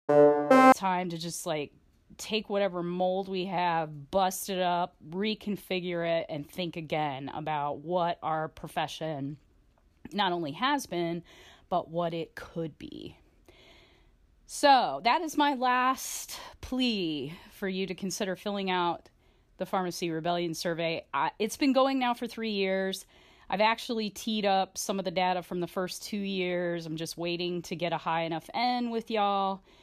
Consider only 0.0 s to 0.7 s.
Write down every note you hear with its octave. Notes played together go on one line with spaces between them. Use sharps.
D3
C4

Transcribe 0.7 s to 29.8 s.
time to just like take whatever mold we have, bust it up, reconfigure it, and think again about what our profession not only has been, but what it could be. So, that is my last plea for you to consider filling out the Pharmacy Rebellion Survey. I, it's been going now for three years. I've actually teed up some of the data from the first two years. I'm just waiting to get a high enough N with y'all